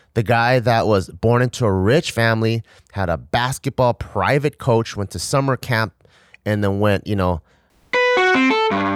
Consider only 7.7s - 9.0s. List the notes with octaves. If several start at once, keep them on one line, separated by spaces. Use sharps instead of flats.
B4
F#4
C4
A4
G2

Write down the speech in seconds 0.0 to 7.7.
the guy that was born into a rich family, had a basketball private coach, went to summer camp, and then went, you know,